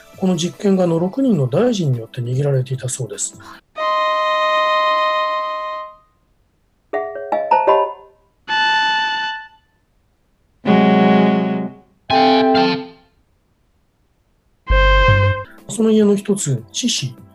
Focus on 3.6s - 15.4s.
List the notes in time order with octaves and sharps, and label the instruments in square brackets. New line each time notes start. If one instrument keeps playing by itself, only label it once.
[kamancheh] D#5 C6
[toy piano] G#4 E5 F#5
C#5
D#5 F5 G#5
C5 E5 A5 A#5
G4 C#5 D#5 F#5 A5 B5
[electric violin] A5 F#6
[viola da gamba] C3 F#3 G#3
[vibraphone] C4 A4 [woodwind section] G4 E5 G5 [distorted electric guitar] F5 G#5
[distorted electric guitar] F5 A5
[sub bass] G1 [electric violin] C5
[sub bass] G2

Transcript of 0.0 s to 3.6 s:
この実験がの6人の大臣によって握られていたそうです。